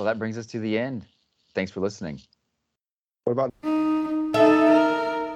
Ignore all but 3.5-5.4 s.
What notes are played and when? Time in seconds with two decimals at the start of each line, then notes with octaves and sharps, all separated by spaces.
3.64 D#4
4.34 D#4 A4 E5
4.71 A#4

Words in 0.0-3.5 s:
that brings us to the end. Thanks for listening. What about